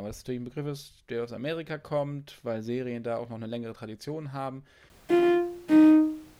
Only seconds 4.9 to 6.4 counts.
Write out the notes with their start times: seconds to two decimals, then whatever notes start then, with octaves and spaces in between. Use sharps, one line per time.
5.10 F4
5.69 D#4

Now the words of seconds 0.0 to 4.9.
Weil das natürlich ein Begriff ist, der aus Amerika kommt, weil Serien da auch noch eine längere Tradition haben,